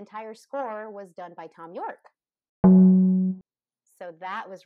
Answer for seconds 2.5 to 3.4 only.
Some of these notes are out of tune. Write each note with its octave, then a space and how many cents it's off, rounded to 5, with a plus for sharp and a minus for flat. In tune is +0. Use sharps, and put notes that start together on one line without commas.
F#3 +10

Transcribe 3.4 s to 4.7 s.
So that was